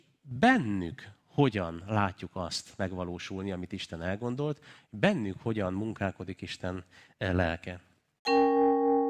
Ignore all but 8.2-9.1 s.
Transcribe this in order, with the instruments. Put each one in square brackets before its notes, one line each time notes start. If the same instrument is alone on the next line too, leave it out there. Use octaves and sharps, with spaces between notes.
[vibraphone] C#4 A#4 G5 G#5